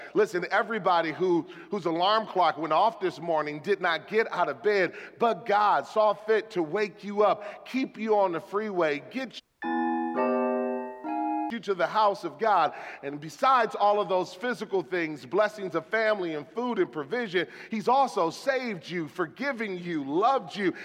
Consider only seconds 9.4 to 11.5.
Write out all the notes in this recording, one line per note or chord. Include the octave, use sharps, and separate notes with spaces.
B3 E4 G#5 A6
B3 G4 C5 D#5 A5
D#4 F5 G#5